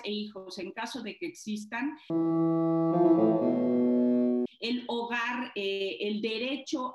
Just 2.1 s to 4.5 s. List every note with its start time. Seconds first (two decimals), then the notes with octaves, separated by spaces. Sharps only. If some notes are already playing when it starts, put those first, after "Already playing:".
Already playing: E3
2.92 F3
3.04 E3
3.17 A2
3.41 B2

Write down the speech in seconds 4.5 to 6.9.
el hogar, eh, el derecho